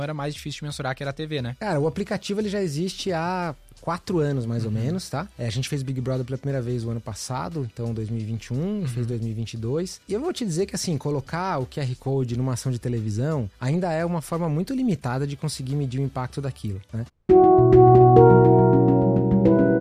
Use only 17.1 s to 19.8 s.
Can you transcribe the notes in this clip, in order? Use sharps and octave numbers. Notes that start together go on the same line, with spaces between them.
E4 F#4
E4
B2
B2 F#4
B2
F#4
B2
E4 A#4
F#3
E4
F#3
C#4
C#4
G3
C#4
G3
E4 B4
C#4